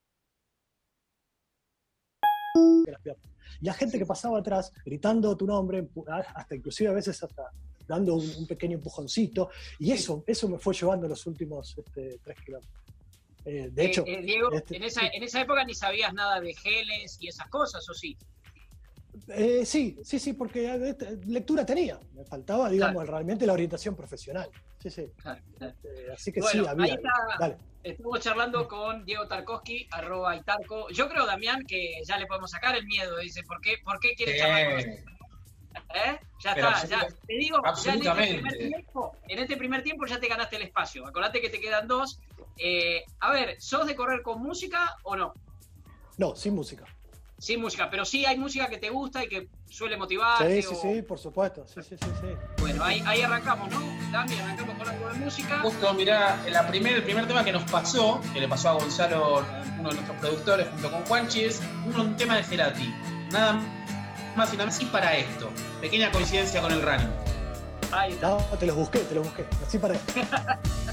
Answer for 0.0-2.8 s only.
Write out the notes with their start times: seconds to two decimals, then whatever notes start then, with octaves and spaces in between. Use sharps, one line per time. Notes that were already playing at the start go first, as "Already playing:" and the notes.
2.23 G#5
2.55 E4